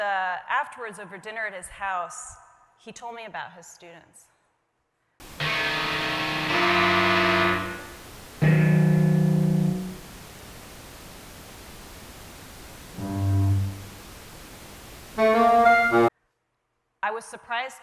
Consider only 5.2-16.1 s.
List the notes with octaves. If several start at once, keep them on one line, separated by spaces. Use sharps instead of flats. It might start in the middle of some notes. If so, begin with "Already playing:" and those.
D#3 A3
G2 F#3 A#3 E4 F4
D#3 F#3
G2
A3
A#3
F5
A#2